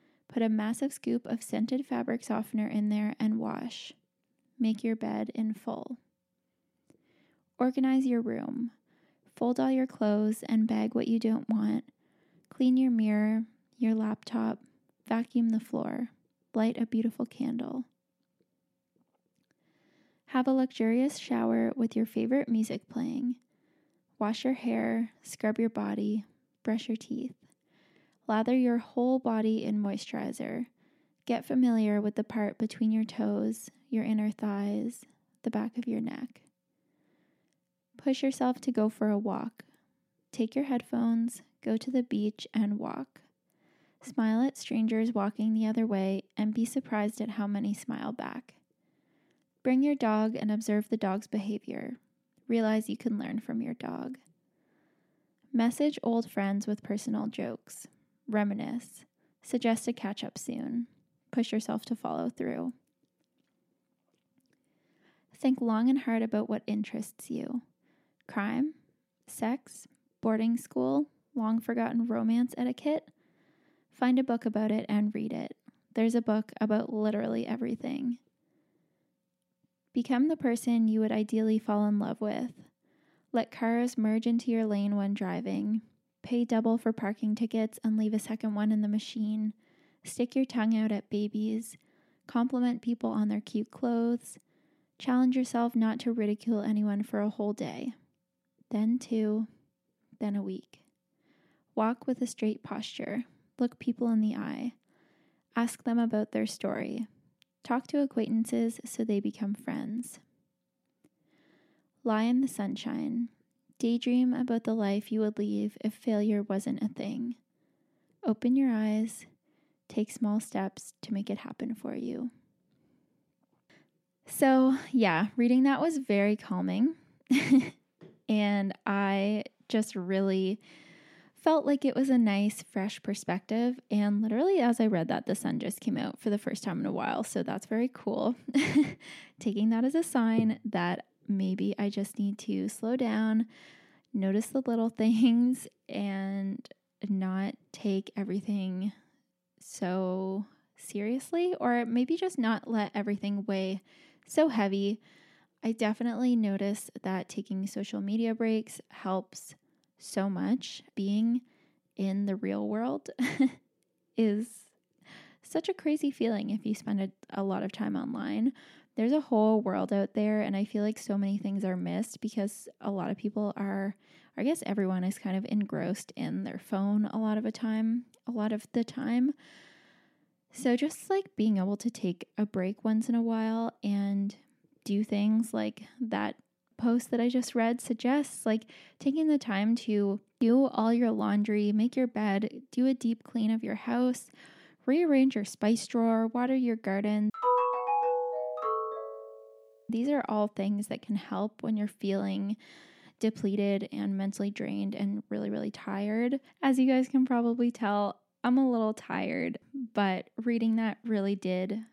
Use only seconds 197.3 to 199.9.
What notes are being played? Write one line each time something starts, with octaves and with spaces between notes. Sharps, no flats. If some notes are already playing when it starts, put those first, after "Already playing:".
E6
B4 B5 D#6
A5 C#6
F#5 A5
G#5
B4 A5
D#5 F#5
D#6
A4 C#6 E6
C#5 E5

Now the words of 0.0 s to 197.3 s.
Put a massive scoop of scented fabric softener in there and wash. Make your bed in full. Organize your room. Fold all your clothes and bag what you don't want Clean your mirror, your laptop, vacuum the floor, light a beautiful candle. Have a luxurious shower with your favorite music playing. Wash your hair, scrub your body, brush your teeth. Lather your whole body in moisturizer. Get familiar with the part between your toes, your inner thighs, the back of your neck. Push yourself to go for a walk. Take your headphones, go to the beach, and walk. Smile at strangers walking the other way and be surprised at how many smile back. Bring your dog and observe the dog's behavior. Realize you can learn from your dog. Message old friends with personal jokes. Reminisce. Suggest a catch up soon. Push yourself to follow through. Think long and hard about what interests you crime, sex, boarding school, long forgotten romance etiquette, find a book about it and read it. There's a book about literally everything. Become the person you would ideally fall in love with. Let cars merge into your lane when driving. Pay double for parking tickets and leave a second one in the machine. Stick your tongue out at babies. Compliment people on their cute clothes. Challenge yourself not to ridicule anyone for a whole day. Then two, then a week. Walk with a straight posture. Look people in the eye. Ask them about their story. Talk to acquaintances so they become friends. Lie in the sunshine. Daydream about the life you would leave if failure wasn't a thing. Open your eyes. Take small steps to make it happen for you. So, yeah, reading that was very calming. and I just really felt like it was a nice, fresh perspective. And literally, as I read that, the sun just came out for the first time in a while. So that's very cool. Taking that as a sign that maybe I just need to slow down, notice the little things, and not take everything so seriously, or maybe just not let everything weigh so heavy. I definitely notice that taking social media breaks helps so much. Being in the real world is such a crazy feeling if you spend a, a, lot of time online. There's a whole world out there, and I feel like so many things are missed because a lot of people are, I guess everyone is kind of engrossed in their phone a lot of the time, a lot of the time. So just like being able to take a break once in a while and do things like that post that I just read suggests, like taking the time to do all your laundry, make your bed, do a deep clean of your house, rearrange your spice drawer, water your garden.